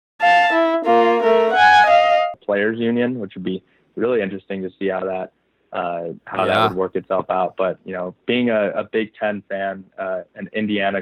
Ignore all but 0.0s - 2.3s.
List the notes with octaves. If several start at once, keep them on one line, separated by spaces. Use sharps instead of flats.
F5 A5
E4
A#3 F4
A3 A#4
F#5 G#5
D#5 F5